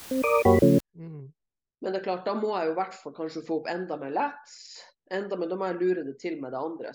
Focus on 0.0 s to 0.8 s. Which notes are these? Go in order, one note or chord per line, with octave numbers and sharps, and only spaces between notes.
C4
A#4 D5 D6 D#6
F#2 A#3 F#4 G4 C#5 B5
C#3 F3 A3 C#4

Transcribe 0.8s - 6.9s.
Mm. Men det er klart, da må jeg jo i hvert fall kanskje få opp enda mer lett. Enda, men da må jeg lure det til med det andre.